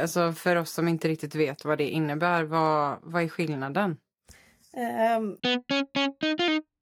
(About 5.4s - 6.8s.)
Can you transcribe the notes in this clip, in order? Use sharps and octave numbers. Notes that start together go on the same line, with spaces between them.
B3
C#4
C#4
D#4
F4
D#4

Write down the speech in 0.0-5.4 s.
alltså för oss som inte riktigt vet vad det innebär, vad, vad är skillnaden? Um,